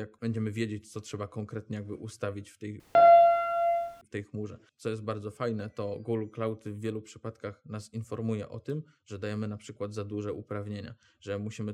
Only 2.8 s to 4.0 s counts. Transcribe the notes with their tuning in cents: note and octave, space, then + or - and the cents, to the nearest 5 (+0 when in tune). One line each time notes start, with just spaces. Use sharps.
F5 -40